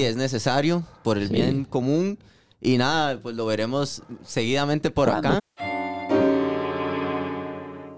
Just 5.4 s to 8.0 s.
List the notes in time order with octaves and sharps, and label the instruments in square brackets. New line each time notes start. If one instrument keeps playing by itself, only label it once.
[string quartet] F#2 D4 F5
[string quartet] F#2 D3 G#3 [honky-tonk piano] C#4 D#4 G4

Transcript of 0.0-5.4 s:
es necesario por el Sí. bien común. Y nada, pues lo veremos seguidamente por Cuando acá.